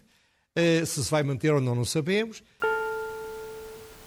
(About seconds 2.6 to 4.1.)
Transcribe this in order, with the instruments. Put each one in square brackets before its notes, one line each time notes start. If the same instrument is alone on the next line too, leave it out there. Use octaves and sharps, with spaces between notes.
[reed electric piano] A4 F6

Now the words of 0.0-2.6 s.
Uh, eh, se se vai manter ou não, não sabemos.